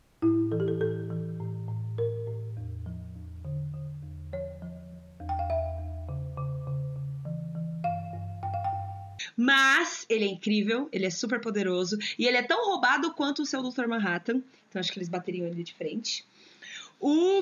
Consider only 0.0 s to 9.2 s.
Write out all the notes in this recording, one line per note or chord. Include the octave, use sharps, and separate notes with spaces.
A2 E4
E3 A4
G4
A4
A2 A4
E3
A2
A2
A2 A#4
A2
E2
F3
E2
D3
D3
E2
F3 C#5
F3
F3
E2
G5
F5
E2 E5
E2
C#3
C#3
C#3
C#3
E3
E3
G2 F5
G2
G2 G5
F5
G5
G2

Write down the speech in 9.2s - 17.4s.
mas ele é incrível, ele é super poderoso e ele é tão roubado quanto o seu Dr. Manhattan, então acho que eles bateriam ele de frente. O